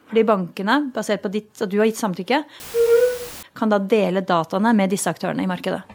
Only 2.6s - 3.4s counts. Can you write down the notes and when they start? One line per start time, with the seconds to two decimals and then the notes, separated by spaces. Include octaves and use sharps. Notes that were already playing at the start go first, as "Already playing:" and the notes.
2.74 A#4
2.85 A#4
2.95 B4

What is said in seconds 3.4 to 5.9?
kan da dele dataene med disse aktørene i markedet.